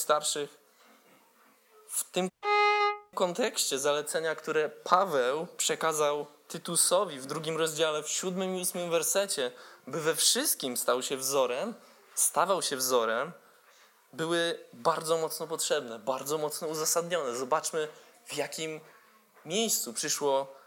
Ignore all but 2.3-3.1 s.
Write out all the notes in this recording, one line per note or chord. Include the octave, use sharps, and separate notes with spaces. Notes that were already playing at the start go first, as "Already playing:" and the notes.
G#4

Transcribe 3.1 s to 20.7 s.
kontekście zalecenia, które Paweł przekazał Tytusowi w drugim rozdziale, w siódmym i ósmym wersecie, by we wszystkim stał się wzorem, stawał się wzorem, były bardzo mocno potrzebne, bardzo mocno uzasadnione. Zobaczmy, w jakim miejscu przyszło